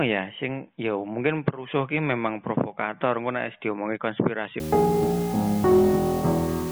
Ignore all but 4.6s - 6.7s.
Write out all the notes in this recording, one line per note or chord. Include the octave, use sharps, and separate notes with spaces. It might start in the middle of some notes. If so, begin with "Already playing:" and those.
Already playing: D#2
A#1 G#4
A#1
G#2
E1 F#4
E1
E2